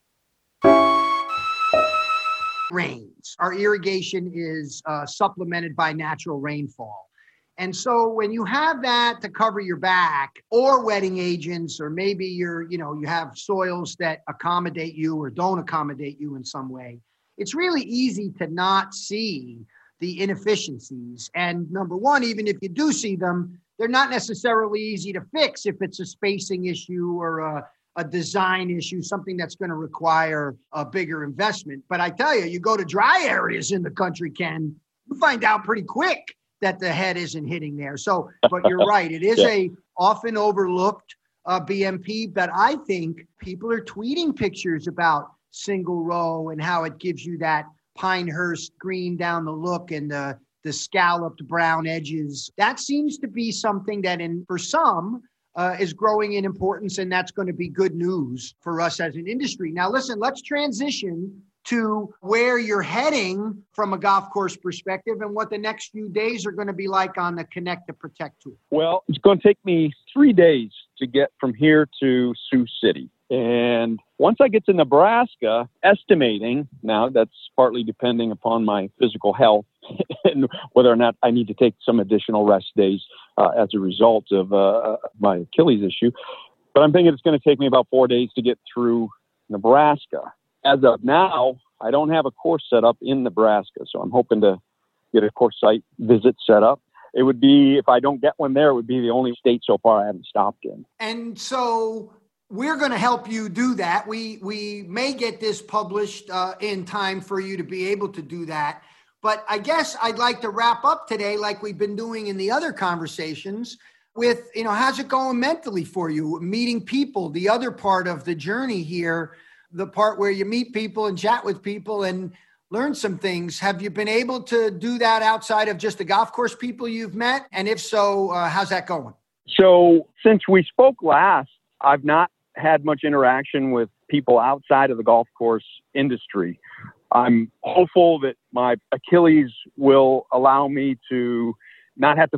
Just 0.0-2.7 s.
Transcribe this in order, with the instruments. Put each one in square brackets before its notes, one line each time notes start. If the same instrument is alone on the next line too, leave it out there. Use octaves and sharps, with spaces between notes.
[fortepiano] C#4 E4 G4 [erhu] C#6
[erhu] E6
[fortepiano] D#5